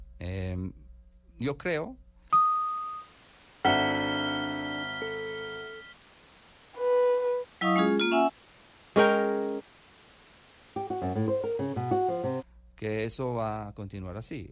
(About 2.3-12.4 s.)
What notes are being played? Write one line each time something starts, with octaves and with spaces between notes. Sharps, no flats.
D#6
G#1 D4 A4 E5 F#5 F6 B6 G7
A4
B4
F#3 E4 D#5 F5 C#6 D#6
G#3 C#4 F4 G#4
A#3 F4
C#4 E5 F#5 G#5 E6
G#3 C#4 A#4 G5
G4
F#4
F#2
A2
C5
A#4
C#3
B2
F#4
F3
C3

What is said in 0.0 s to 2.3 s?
eh, yo creo